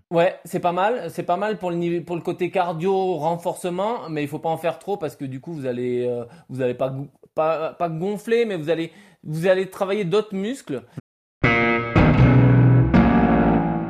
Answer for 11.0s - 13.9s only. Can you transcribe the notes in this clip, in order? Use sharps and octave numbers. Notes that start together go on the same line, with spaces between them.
A#2
D#1 B1 G2 D#3
B1 C#3 E3
A1 F#3 A#3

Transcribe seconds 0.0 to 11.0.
Ouais, c'est pas mal. C'est pas mal pour le niveau, pour le côté cardio renforcement, mais il faut pas en faire trop parce que du coup vous allez euh, vous allez pas pas pas gonfler, mais vous allez vous allez travailler d'autres muscles